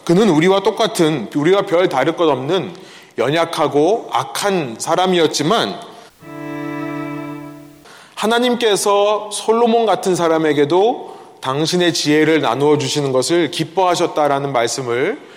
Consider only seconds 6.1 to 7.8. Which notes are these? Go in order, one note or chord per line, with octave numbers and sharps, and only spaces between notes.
D3 E4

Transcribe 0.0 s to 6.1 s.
그는 우리와 똑같은, 우리와 별 다를 것 없는 연약하고 악한 사람이었지만